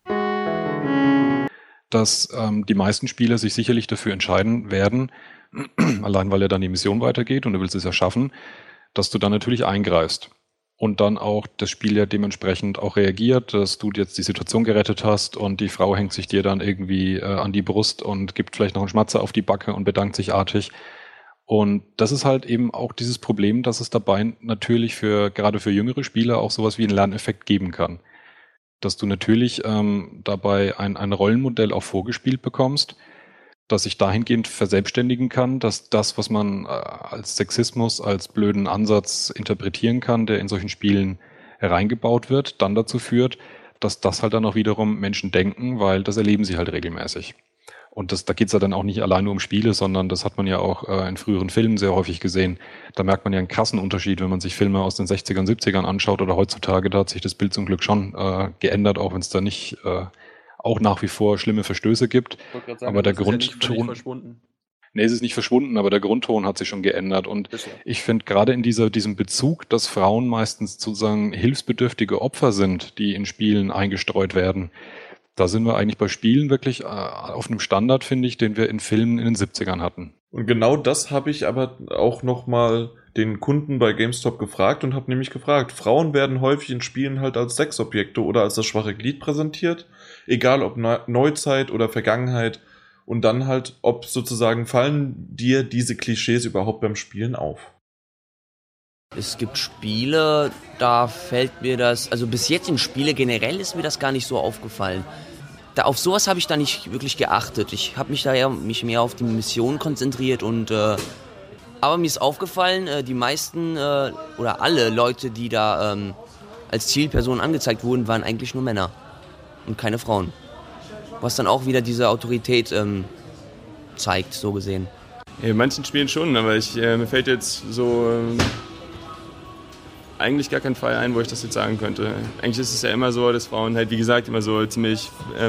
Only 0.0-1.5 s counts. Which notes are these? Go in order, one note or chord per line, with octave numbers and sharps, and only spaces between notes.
G#3 F#4
E3
D3
C#3 C#4
C#3
B2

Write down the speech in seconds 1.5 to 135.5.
dass ähm, die meisten Spieler sich sicherlich dafür entscheiden werden, allein weil ja dann die Mission weitergeht und du willst es ja schaffen, dass du dann natürlich eingreifst und dann auch das Spiel ja dementsprechend auch reagiert, dass du jetzt die Situation gerettet hast und die Frau hängt sich dir dann irgendwie äh, an die Brust und gibt vielleicht noch einen Schmatzer auf die Backe und bedankt sich artig. Und das ist halt eben auch dieses Problem, dass es dabei natürlich für gerade für jüngere Spieler auch sowas wie einen Lerneffekt geben kann. Dass du natürlich ähm, dabei ein, ein Rollenmodell auch vorgespielt bekommst, das sich dahingehend verselbstständigen kann, dass das, was man äh, als Sexismus, als blöden Ansatz interpretieren kann, der in solchen Spielen hereingebaut wird, dann dazu führt, dass das halt dann auch wiederum Menschen denken, weil das erleben sie halt regelmäßig. Und das, da geht's ja dann auch nicht allein nur um Spiele, sondern das hat man ja auch äh, in früheren Filmen sehr häufig gesehen. Da merkt man ja einen krassen Unterschied, wenn man sich Filme aus den 60ern, 70ern anschaut oder heutzutage, da hat sich das Bild zum Glück schon äh, geändert, auch wenn es da nicht äh, auch nach wie vor schlimme Verstöße gibt. Sagen, aber der ja Grundton. verschwunden. Nee, es ist nicht verschwunden, aber der Grundton hat sich schon geändert. Und ja. ich finde gerade in dieser, diesem Bezug, dass Frauen meistens sozusagen hilfsbedürftige Opfer sind, die in Spielen eingestreut werden, da sind wir eigentlich bei Spielen wirklich äh, auf einem Standard, finde ich, den wir in Filmen in den 70ern hatten. Und genau das habe ich aber auch nochmal den Kunden bei GameStop gefragt und habe nämlich gefragt, Frauen werden häufig in Spielen halt als Sexobjekte oder als das schwache Glied präsentiert, egal ob Neu- Neuzeit oder Vergangenheit. Und dann halt, ob sozusagen fallen dir diese Klischees überhaupt beim Spielen auf. Es gibt Spiele, da fällt mir das, also bis jetzt in Spiele generell ist mir das gar nicht so aufgefallen. Da, auf sowas habe ich da nicht wirklich geachtet. Ich habe mich da ja mich mehr auf die Mission konzentriert und äh, aber mir ist aufgefallen, äh, die meisten äh, oder alle Leute, die da ähm, als Zielpersonen angezeigt wurden, waren eigentlich nur Männer und keine Frauen. Was dann auch wieder diese Autorität ähm, zeigt, so gesehen. In manchen Spielen schon, aber ich, äh, mir fällt jetzt so ähm, eigentlich gar kein Fall ein, wo ich das jetzt sagen könnte. Eigentlich ist es ja immer so, dass Frauen halt, wie gesagt, immer so ziemlich äh,